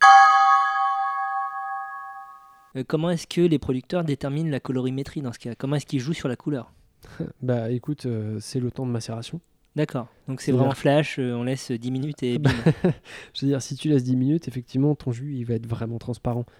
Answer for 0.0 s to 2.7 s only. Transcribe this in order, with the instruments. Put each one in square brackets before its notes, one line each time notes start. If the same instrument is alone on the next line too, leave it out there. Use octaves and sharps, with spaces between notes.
[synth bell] G5 C#6 D#6 G#6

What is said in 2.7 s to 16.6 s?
euh, comment est-ce que les producteurs déterminent la colorimétrie dans ce cas? Comment est-ce qu'ils jouent sur la couleur? Bah écoute, euh, c'est le temps de macération. D'accord. Donc c'est C'est-à-dire- vraiment flash, euh, on laisse 10 minutes et bim. Je veux dire, si tu laisses 10 minutes, effectivement, ton jus, il va être vraiment transparent.